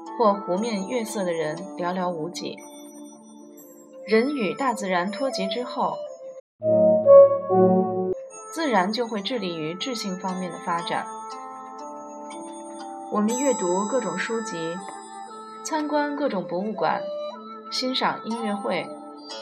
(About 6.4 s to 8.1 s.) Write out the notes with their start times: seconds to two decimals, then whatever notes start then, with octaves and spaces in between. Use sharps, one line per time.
6.62 A2 F#3 D#5
7.06 C#5
7.50 A2 F#3 F#4